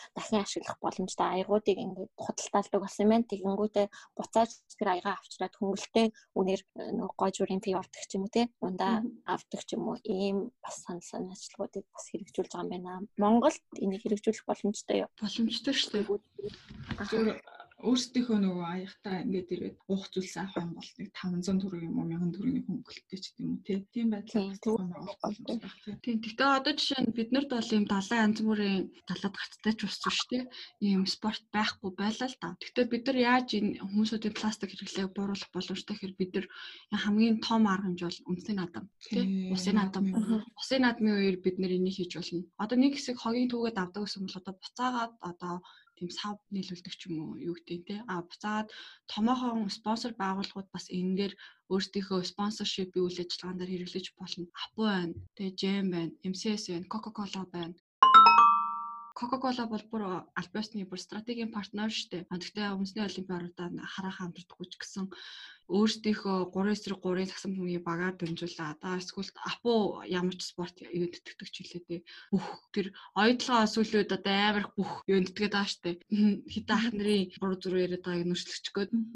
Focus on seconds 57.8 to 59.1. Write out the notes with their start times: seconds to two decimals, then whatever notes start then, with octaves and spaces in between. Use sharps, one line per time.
58.03 C6
58.14 E6
58.26 A#5
58.38 D6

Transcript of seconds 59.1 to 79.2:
Coca-Cola бол бүр Альбиосны бүр стратегийн партнер шүү дээ. Гэхдээ үндэсний олимпиадаар харах хамтдаггүй ч гэсэн өөрсдийнхөө 3 эсрэг 3-ын цагсан бүмгийн багаар дамжуулаад одоо эсвэл Апу ямар ч спорт юунд тэтгэдэг ч үлээдээ бүх тэр оюутлогоо сүүлүүд одоо амар бүх юунд тэтгээд байгаа штэ хитэ ах нарын 3 4 яриад байгааг нүрслэгчгөөд